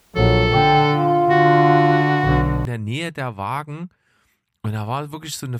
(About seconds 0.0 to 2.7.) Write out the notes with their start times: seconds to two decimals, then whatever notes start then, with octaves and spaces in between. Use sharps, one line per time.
0.16 A#1 F#3 A4
0.54 D3 G5
0.93 F4
1.30 D3 F#4
2.24 B1 D3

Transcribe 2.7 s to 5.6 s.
der Nähe der Wagen und da war wirklich so eine